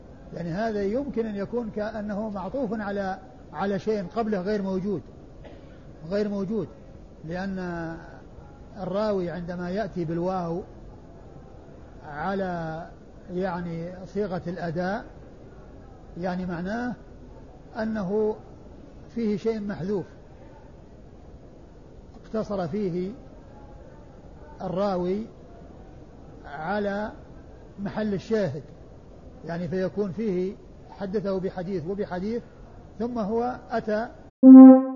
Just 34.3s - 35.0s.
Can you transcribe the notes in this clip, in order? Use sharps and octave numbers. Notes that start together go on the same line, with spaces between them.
C4